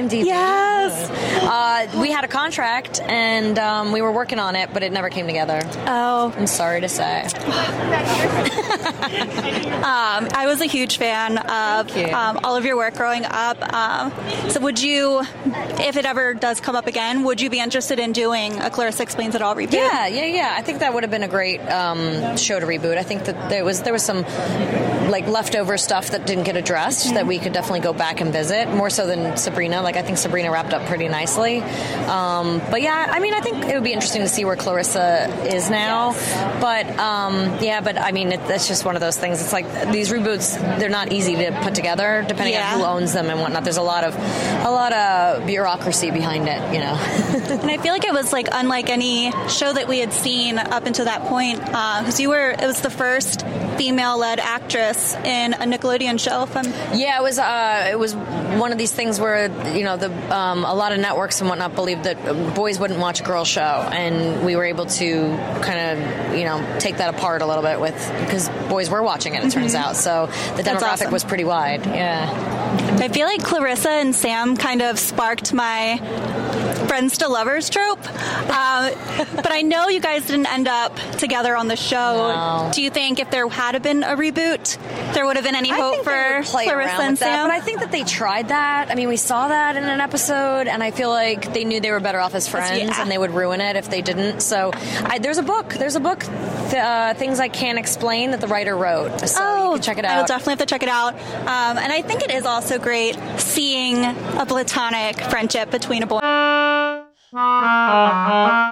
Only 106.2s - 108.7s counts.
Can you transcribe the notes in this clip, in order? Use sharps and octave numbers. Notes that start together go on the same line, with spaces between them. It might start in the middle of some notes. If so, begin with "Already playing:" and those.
Already playing: D4
B3
A#3
G#3
F#3
G#3
A#3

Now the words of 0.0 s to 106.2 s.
IMDb. Yes. Uh, we had a contract and um, we were working on it, but it never came together. Oh, I'm sorry to say. Um, I was a huge fan of um, all of your work growing up. Um, so, would you, if it ever does come up again, would you be interested in doing a Clarissa Explains It All reboot? Yeah, yeah, yeah. I think that would have been a great um, show to reboot. I think that there was there was some like leftover stuff that didn't get addressed that we could definitely go back and visit more so than Sabrina. Like I think Sabrina wrapped up pretty nicely. Um, but yeah, I mean, I think it would be interesting to see where Clarissa is now. But um, yeah, but I mean, it, it's just one of those things. It's like these reboots; they're not easy to put together, depending Yeah. on who owns them and whatnot. There's a lot of a lot of bureaucracy behind it, you know. and I feel like it was like unlike any show that we had seen up until that point, because you were it was the first female-led actress in a Nickelodeon show. Yeah, it was. Uh, it was one of these things where you know the um, a lot of networks and whatnot believed that boys wouldn't watch a girl show, and we were able to kind of you know take that apart a little bit with because boys were watching it. It turns Mhm. out, so the demographic awesome. was pretty wide. Yeah. I feel like Clarissa and Sam kind of sparked my friends to lovers trope. Uh, but I know you guys didn't end up together on the show. Do you think if there had been a reboot, there would have been any I hope for Clarissa and that, Sam? but I think that they tried that. I mean, we saw that in an episode, and I feel like they knew they were better off as friends, yeah. and they would ruin it if they didn't. So, I, there's a book. There's a book, uh, things I can't explain, that the writer wrote. So oh, you can check it out. I will definitely have to check it out. Um, and I think it is also great seeing a platonic friendship between a boy